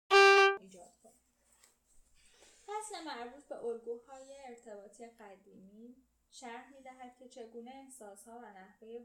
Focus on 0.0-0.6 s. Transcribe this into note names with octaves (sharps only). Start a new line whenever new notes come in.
G4